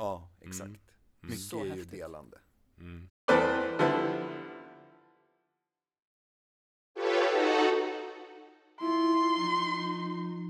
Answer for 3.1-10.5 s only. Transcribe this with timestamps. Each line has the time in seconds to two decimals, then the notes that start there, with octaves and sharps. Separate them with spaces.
3.28 E2 C4 A4 B4 C5 D5
3.79 D3 F3 G3 B3 E4
6.94 F4 G4 A4 B4 C#5
7.28 D#4 F#4 A4 F#5
8.81 E4 F4 C6
9.39 F3 D#4